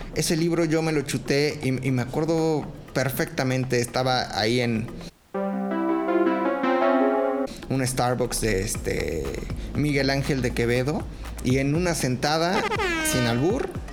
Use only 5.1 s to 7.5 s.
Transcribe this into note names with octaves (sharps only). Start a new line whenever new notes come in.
G3 C5
C4
C4 E4
E4 G4
F4 C5
C4 E4
C#4 C5
C4 F4
C#4 E5
G#4
C5